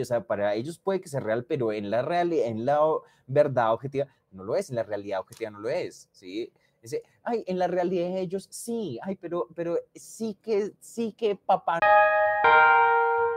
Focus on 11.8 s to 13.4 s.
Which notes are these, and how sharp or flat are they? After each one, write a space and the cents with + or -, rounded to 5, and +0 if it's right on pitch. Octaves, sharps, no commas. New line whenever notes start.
D#5 +0 G#5 +0
A#4 +0 G5 +0 C6 +0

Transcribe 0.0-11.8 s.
O sea, para ellos puede que sea real, pero en la realidad, en la verdad objetiva, no lo es, en la realidad objetiva no lo es, ¿sí? Dice, ay, en la realidad de ellos sí, ay, pero, pero sí que, sí que Papá